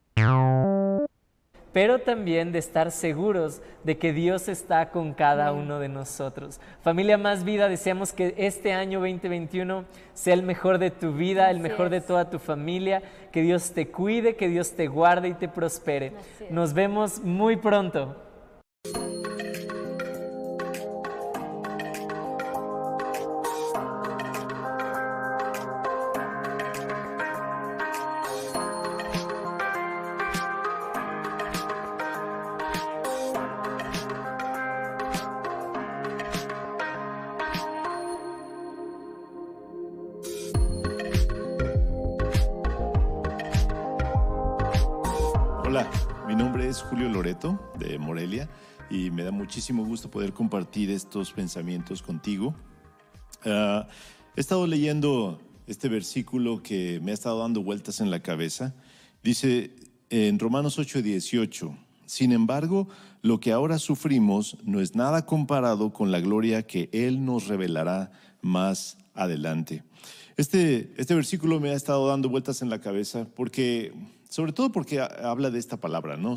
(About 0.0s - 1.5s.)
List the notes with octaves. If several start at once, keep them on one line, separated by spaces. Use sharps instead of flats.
A2
C3
G3
D4